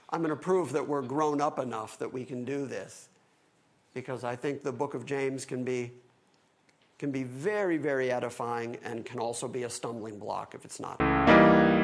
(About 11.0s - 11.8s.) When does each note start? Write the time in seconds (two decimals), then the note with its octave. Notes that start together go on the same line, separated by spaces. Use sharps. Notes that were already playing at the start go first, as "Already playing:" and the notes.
Already playing: C#2 C#3 E3 A3
11.27 E3 G3 A#3 D#4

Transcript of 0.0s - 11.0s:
I'm going to prove that we're grown up enough that we can do this. Because I think the book of James can be, can be very, very edifying and can also be a stumbling block if it's not